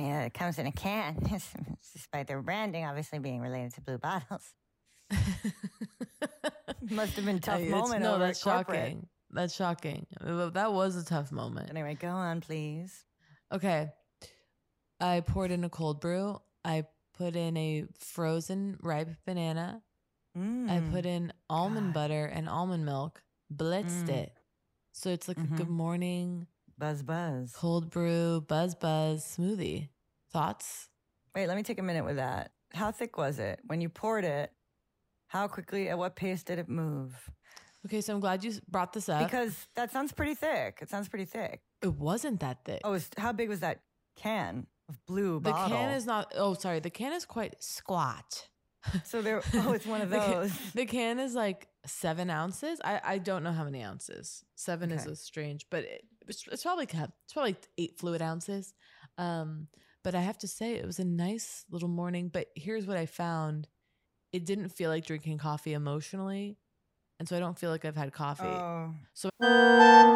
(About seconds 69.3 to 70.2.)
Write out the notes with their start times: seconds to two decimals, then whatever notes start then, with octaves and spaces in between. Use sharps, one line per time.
69.42 A#3 B3 G6
69.79 A5